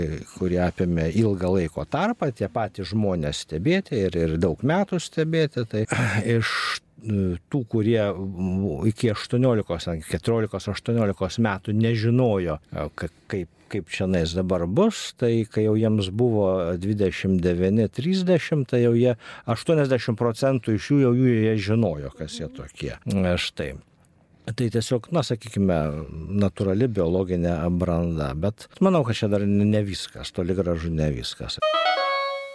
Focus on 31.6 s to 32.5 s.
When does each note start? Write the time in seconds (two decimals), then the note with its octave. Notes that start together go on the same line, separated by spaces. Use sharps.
31.62 D#5
31.74 E5
31.85 F#5
31.97 C#5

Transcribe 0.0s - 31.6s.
kurie apėmė ilgą laiko tarpą, tie patys žmonės stebėti ir, ir daug metų stebėti. Tai iš tų, kurie iki 18, 14-18 metų nežinojo, kaip, kaip čia nais dabar bus, tai kai jau jiems buvo 29-30, tai jau jie 80 procentų iš jų jau jie žinojo, kas jie tokie. Štai. Tai tiesiog, na, sakykime, natūrali biologinė branda, bet manau, kad čia dar ne viskas, toli gražu ne viskas.